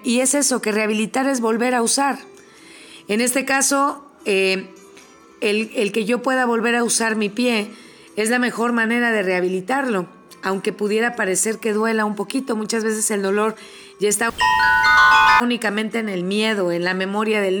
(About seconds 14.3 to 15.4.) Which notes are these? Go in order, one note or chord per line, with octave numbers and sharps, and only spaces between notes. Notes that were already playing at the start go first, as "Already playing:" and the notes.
A5 B5 A#6 F7 G7
F#6 G#6
D#6 F#6 C7
C6 D6 F#6
A5 C#6 D6 D#7
B5 D#6 G6 A6 C7 D7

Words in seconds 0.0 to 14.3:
y es eso, que rehabilitar es volver a usar. En este caso, el, el que yo pueda volver a usar mi pie es la mejor manera de rehabilitarlo, aunque pudiera parecer que duela un poquito. Muchas veces el dolor ya está